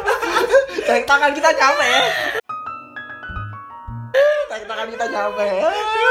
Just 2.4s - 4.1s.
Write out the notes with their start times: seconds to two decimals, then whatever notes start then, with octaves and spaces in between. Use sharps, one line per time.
2.49 D#6
2.66 E6
2.96 G#6
3.10 G#6
3.23 F#6
3.29 F#2
3.36 G#2 D#6
3.53 C#6
3.70 A#5
3.88 A#2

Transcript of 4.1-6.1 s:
tek tangan kita nyampe